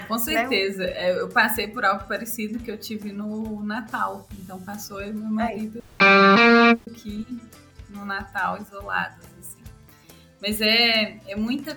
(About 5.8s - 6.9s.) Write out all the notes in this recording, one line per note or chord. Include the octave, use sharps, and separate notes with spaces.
G3
A#3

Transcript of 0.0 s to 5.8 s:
com né? certeza. Né? Eu passei por algo parecido que eu tive no Natal. Então passou eu e meu marido